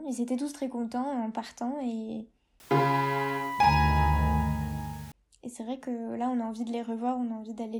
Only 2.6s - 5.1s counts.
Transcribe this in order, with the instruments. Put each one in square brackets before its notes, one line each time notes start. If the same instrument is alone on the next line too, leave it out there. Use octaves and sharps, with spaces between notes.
[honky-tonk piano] C#3 F4 [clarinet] B5
[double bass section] G1 D2 D#3 [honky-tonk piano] G#5 A#5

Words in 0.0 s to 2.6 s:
Ils étaient tous très contents en partant et,